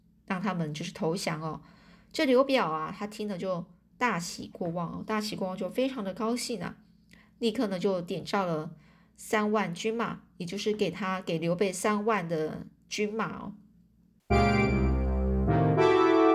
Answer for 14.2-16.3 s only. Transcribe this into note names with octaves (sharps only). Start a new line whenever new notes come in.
C#2 A#2 G#3 G4 F5 D7
C2 C3
A2 C3 D#3 A#3
E4 F#4 G4 A4 E5 D6